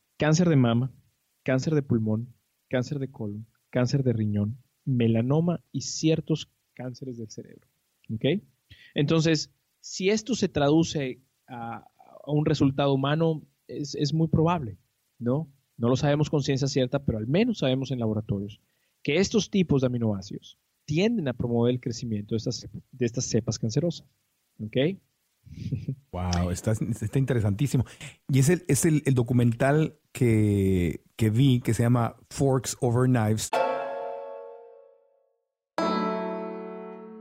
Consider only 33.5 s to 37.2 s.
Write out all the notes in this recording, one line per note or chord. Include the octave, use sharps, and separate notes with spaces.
A#4 C5 C#5 E5 F5 A5
F#3 A3 E4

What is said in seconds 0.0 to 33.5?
Cáncer de mama, cáncer de pulmón, cáncer de colon, cáncer de riñón, melanoma y ciertos cánceres del cerebro. Entonces, si esto se traduce a, un resultado humano, es, muy probable, ¿no? No lo sabemos con ciencia cierta, pero al menos sabemos en laboratorios que estos tipos de aminoácidos tienden a promover el crecimiento de estas, de estas cepas cancerosas. Wow, está, está interesantísimo. Y es el, es el, documental que, que, vi que se llama Forks Over Knives,